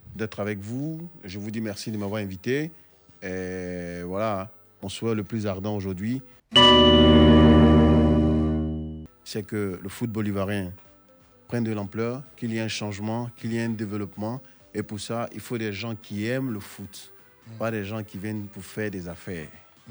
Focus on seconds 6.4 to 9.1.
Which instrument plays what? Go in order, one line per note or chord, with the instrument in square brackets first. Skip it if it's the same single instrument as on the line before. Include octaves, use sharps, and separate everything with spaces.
[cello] D#2 [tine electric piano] B2 D5 B5 [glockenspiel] F#7